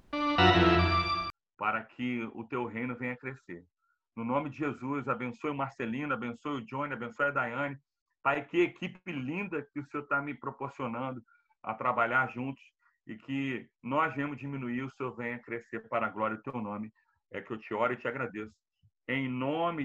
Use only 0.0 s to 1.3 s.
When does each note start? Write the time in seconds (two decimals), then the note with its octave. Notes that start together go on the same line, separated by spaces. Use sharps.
0.13 D4
0.38 F#2 F4 B4 F#5 A#5 E6
0.54 F2 E4
0.79 D6